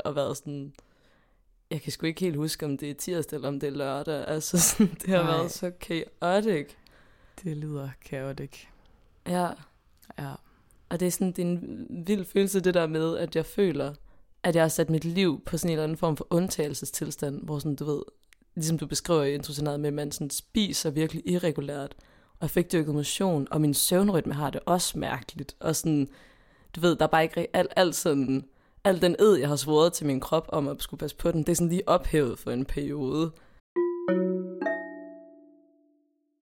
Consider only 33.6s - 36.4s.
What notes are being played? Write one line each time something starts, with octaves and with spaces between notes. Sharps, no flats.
F4
F#3 E4
D4 E5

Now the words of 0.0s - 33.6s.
og været sådan, jeg kan sgu ikke helt huske, om det er tirsdag, eller om det er lørdag. Altså sådan, det har Nej. været så chaotic. Det lyder chaotic. Ja. Ja. Og det er sådan, det er en vild følelse, det der med, at jeg føler, at jeg har sat mit liv på sådan en eller anden form for undtagelsestilstand, hvor sådan, du ved, ligesom du beskriver i introscenariet med, at man sådan spiser virkelig irregulært, og fik dyrket motion, og min søvnrytme har det også mærkeligt, og sådan, du ved, der er bare ikke alt, alt sådan, al den ed, jeg har svoret til min krop om at skulle passe på den, det er sådan lige ophævet for en periode.